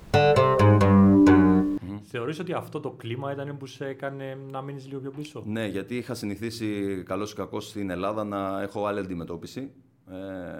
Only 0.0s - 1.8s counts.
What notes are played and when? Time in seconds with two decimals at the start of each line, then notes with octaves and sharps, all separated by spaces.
0.14 D3
0.36 C3
0.59 G#2
0.81 G2
1.27 F#2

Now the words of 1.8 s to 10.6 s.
Mm. Θεωρείς ότι αυτό το κλίμα ήταν που σε έκανε να μείνεις λίγο πιο πίσω; Ναι, γιατί είχα συνηθίσει καλός ή κακός στην Ελλάδα να έχω άλλη αντιμετώπιση. Ε,